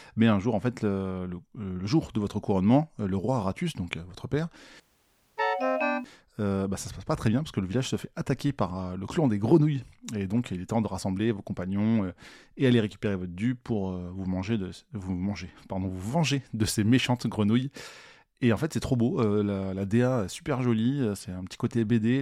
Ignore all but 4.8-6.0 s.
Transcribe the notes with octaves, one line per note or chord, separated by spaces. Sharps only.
A4 C#5 F#5 A5 A#5
C4 D#5 F5
B3 D4 G5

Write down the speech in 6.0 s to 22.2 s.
euh, bah, ça se passe pas très bien parce que le village se fait attaquer par le clan des grenouilles. Et donc il est temps de rassembler vos compagnons et aller récupérer votre dû pour vous manger de vous manger pardon vous venger de ces méchantes grenouilles et en fait, c'est trop beau. Euh, la, DA est super jolie. Euh, c'est un petit côté BD.